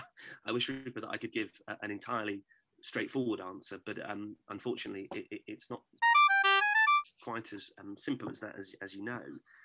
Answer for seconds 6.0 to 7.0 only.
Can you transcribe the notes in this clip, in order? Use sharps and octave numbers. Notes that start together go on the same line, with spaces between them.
A#5
D6
G5
G4
G#5
A5
D6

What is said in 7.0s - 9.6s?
quite as um, simple as that, as, as you know.